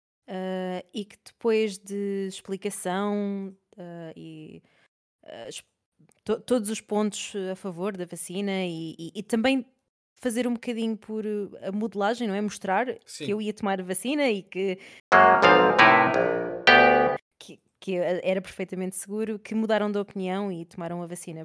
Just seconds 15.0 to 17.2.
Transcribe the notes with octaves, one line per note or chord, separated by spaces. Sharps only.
F#2 F#3 G#3 A#3
B1 G#2 F3 C4 F5
A2 C3 D#4 E4 A#4 B4
A#1
D2 B3 G4 G5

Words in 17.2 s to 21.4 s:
que, que era perfeitamente seguro, que mudaram de opinião e tomaram a vacina.